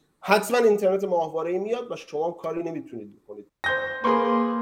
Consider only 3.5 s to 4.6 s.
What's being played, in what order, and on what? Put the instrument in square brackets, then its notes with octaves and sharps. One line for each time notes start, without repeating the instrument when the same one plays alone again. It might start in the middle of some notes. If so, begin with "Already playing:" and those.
[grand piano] C5 G6 A#6
[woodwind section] A#3 [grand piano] G#4 A#4 B4 [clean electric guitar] C6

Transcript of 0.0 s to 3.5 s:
حتما اینترنت ماهواره میاد و شما کاری نمی‌تونید بکنید.